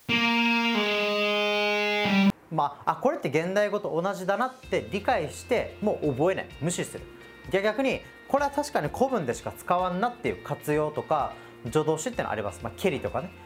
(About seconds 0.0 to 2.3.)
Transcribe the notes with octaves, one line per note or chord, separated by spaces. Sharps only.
A#3
G#3
G3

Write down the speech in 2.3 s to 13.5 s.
まああこれって現代語と同じだなって理解してもう覚えない。無視する。逆にこれは確かに古文でしか使わんなっていう活用とか助動詞っていうのあります、まあ、ケリとかね。